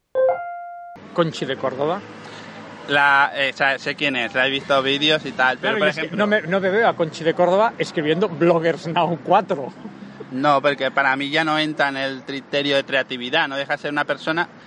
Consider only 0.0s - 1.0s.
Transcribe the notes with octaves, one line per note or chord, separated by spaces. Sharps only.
C5
F5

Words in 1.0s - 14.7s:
Conchi de Córdoba? La, eh, o sea, sé quién es, la he visto vídeos y tal, pero Claro, por ejemplo... no, me, no me veo a Conchi de Córdoba escribiendo Bloggers Now 4. No, porque para mí ya no entra en el criterio de creatividad, no deja de ser una persona